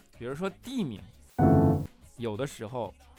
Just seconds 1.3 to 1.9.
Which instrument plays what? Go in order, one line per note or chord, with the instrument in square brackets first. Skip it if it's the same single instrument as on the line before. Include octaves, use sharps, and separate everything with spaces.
[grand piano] G1 F2 C#3 E3 A3 F#5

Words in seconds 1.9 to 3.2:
有的时候。